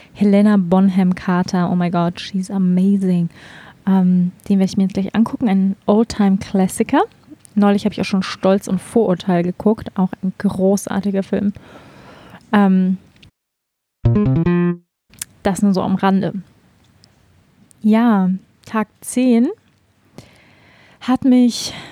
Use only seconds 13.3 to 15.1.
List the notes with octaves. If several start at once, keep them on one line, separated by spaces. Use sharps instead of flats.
A#2
G#3
C3
E3
F3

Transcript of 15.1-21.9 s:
das nur so am Rande. Ja, Tag 10 hat mich